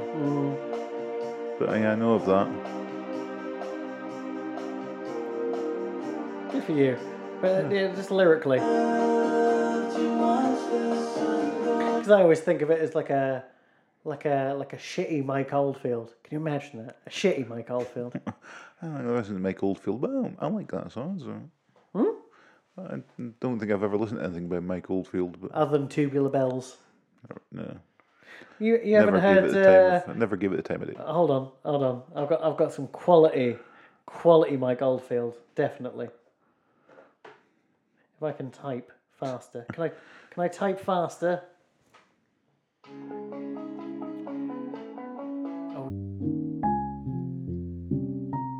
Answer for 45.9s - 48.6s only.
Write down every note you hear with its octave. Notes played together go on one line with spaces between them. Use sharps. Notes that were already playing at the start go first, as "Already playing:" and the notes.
Already playing: G2
D#3 A#3 C#4
C#2 G#5
C3 F3
F2
C3 G3 C#4
C3 A#5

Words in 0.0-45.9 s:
Mm. But yeah, I know of that. Good for you. But yeah, just lyrically. Because I always think of it as like a, like a, like a shitty Mike Oldfield. Can you imagine that? A shitty Mike Oldfield. I don't listen to Mike Oldfield, but I, I like that song. So. I don't think I've ever listened to anything by Mike Oldfield, but Other than Tubular Bells. no. You, you haven't Never give it heard. the time. Uh, Of, never give it the time of day. hold on, hold on. I've got, I've got some quality, quality Mike Oldfield. Definitely. If I can type faster, can I? Can I type faster? Oh